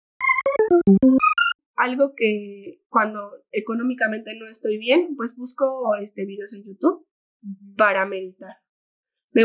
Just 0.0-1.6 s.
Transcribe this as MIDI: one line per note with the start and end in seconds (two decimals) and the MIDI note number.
0.21 0.41 84
0.46 0.56 73
0.59 0.68 69
0.71 0.81 65
0.87 0.97 55
1.03 1.18 60
1.20 1.33 87
1.38 1.51 89